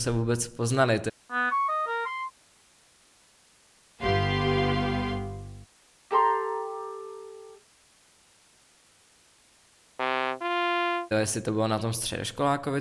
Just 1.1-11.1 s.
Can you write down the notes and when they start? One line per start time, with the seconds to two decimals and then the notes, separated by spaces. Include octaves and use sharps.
1.32 B3
1.51 C#6
1.69 D#5
1.87 A#4
2.06 C6
4.01 G1 B3 G4 F5 C6
6.11 G4 A4 A#5 C6
9.99 C3
10.42 F4